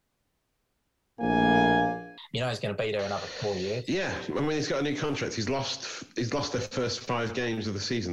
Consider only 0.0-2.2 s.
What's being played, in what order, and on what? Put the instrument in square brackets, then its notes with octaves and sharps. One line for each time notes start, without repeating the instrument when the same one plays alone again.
[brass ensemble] A#1 A2 A#3 G#5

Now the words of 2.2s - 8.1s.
You know, he's going to be there another four years. Yeah, I mean he's got a new contract. He's lost he's lost their first five games of the season.